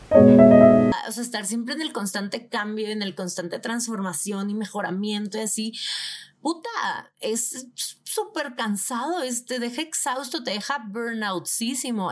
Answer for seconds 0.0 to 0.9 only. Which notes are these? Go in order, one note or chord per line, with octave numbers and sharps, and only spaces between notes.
D#5
B2 G#3 B3 C#5
E5
D#5
E5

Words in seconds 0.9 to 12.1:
o sea, estar siempre en el constante cambio, en el constante transformación y mejoramiento y así, puta, es súper cansado, te deja exhausto, te deja burnoutísimo.